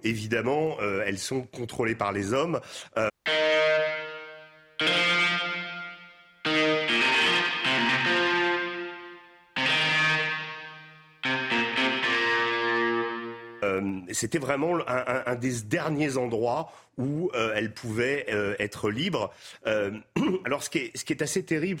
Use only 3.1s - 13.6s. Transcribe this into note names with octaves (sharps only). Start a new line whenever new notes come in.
D#3
D#3
F3
D#3
A#2
C3
D#3
F3
C3
A#2
C3
F3
C3
D#3
C3
A#2
C3
A#2